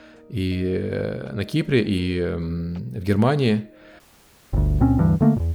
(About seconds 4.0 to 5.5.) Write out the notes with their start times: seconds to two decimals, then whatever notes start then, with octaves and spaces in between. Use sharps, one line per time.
4.53 G1 D2
4.80 C#2 A#2 C4 C#4
4.98 D2 G2 E3
5.21 D3 A3 A#3
5.36 E2 A#2